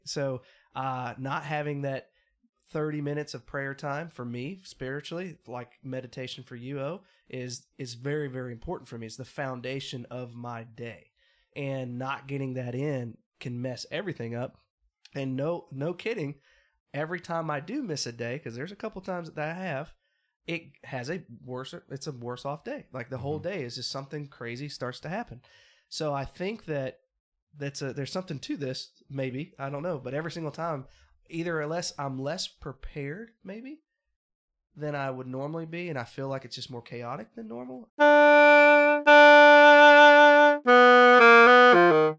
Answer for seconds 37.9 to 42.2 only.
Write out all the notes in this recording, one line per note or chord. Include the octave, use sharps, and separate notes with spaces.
D4
D4
B3
A#3
B3
F3
D#3